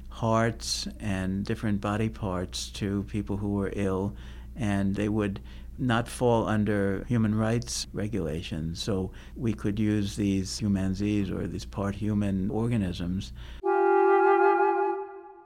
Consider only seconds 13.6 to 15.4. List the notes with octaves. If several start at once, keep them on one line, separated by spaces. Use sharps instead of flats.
F4 G4 F5 G#5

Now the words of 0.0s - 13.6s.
hearts and different body parts to people who were ill, and they would not fall under human rights regulations. So we could use these humanzees or these part human organisms,